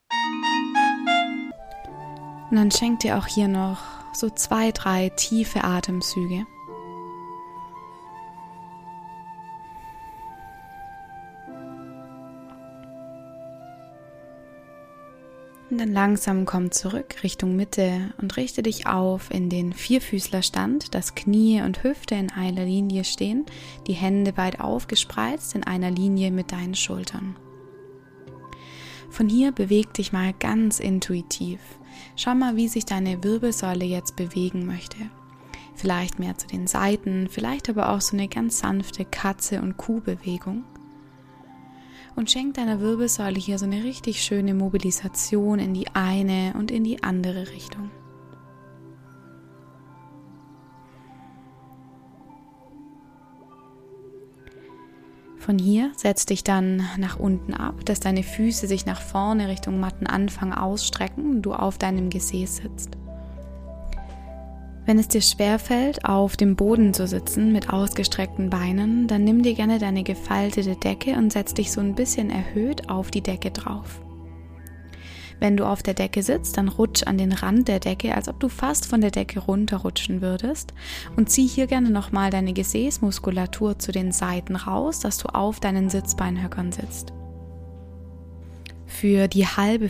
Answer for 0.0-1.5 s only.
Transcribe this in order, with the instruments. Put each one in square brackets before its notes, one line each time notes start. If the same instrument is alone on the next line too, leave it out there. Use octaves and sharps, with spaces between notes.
[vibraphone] A#3 [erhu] A#5
[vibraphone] D#4
C4
[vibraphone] D#4 [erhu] A#5
[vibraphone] C4
[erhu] G#5
F5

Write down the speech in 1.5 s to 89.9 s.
Und dann schenk dir auch hier noch so zwei, drei tiefe Atemzüge. Und dann langsam komm zurück Richtung Mitte und richte dich auf in den Vierfüßlerstand, dass Knie und Hüfte in einer Linie stehen, die Hände weit aufgespreizt in einer Linie mit deinen Schultern. Von hier beweg dich mal ganz intuitiv. Schau mal, wie sich deine Wirbelsäule jetzt bewegen möchte. Vielleicht mehr zu den Seiten, vielleicht aber auch so eine ganz sanfte Katze- und Kuhbewegung und schenk deiner Wirbelsäule hier so eine richtig schöne Mobilisation in die eine und in die andere Richtung. Von hier setz dich dann nach unten ab, dass deine Füße sich nach vorne Richtung Mattenanfang ausstrecken und du auf deinem Gesäß sitzt. Wenn es dir schwerfällt, auf dem Boden zu sitzen mit ausgestreckten Beinen, dann nimm dir gerne deine gefaltete Decke und setz dich so ein bisschen erhöht auf die Decke drauf. Wenn du auf der Decke sitzt, dann rutsch an den Rand der Decke, als ob du fast von der Decke runterrutschen würdest und zieh hier gerne nochmal deine Gesäßmuskulatur zu den Seiten raus, dass du auf deinen Sitzbeinhöckern sitzt. Für die halbe